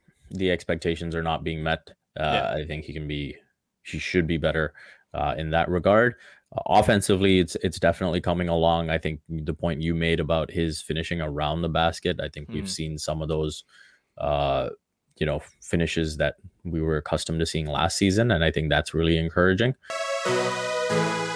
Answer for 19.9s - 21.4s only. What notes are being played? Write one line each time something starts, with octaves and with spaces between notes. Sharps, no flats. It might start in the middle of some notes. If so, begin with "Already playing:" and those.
Already playing: C#5 E5
B2 F#3 B4 D#5
A2 E3 G#4 B4